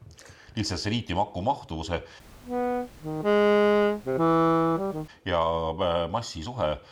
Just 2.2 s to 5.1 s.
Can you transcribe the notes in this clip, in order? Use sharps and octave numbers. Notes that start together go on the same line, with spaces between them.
B3
D#3
G#3
C3
E3
G3
D#3